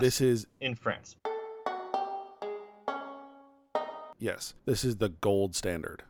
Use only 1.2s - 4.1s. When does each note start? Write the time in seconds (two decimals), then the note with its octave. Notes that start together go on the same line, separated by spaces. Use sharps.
1.25 A4
1.66 F#4
1.94 G4
2.42 G#3
2.88 C#4
3.75 D#4